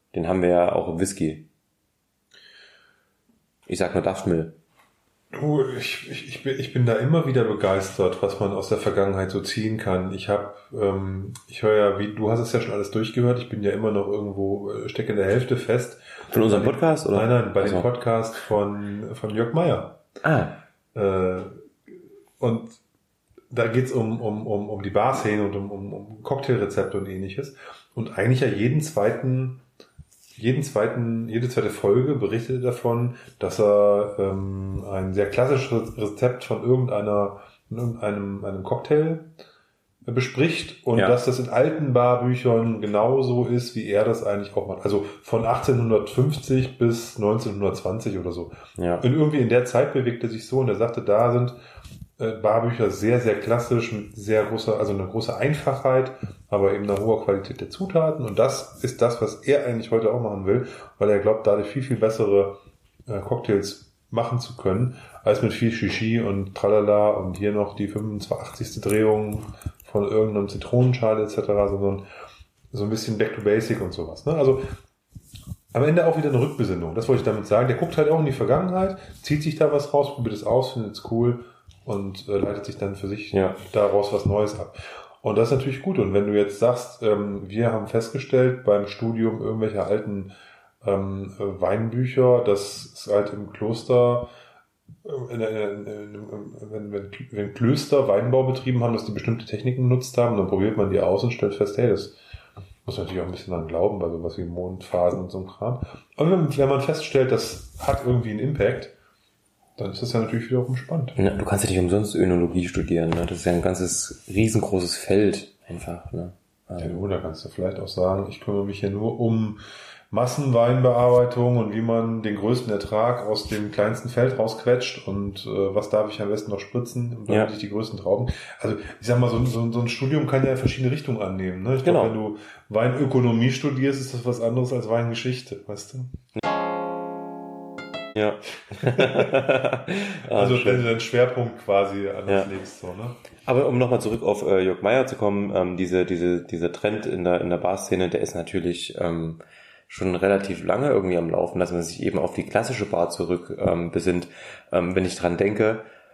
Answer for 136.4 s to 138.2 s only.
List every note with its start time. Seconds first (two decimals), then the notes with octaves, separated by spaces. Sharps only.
136.43 F3 G#3 C#4 F5
137.78 F5
137.94 E5